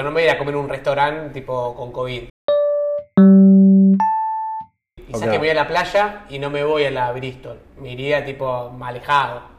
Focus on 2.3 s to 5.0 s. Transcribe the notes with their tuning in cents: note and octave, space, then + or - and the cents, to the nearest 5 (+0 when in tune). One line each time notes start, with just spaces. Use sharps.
D5 -10
G3 -25
A5 +0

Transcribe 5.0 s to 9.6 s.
Quizás que me voy a la playa y no me voy a la Bristol. Me iría tipo alejado.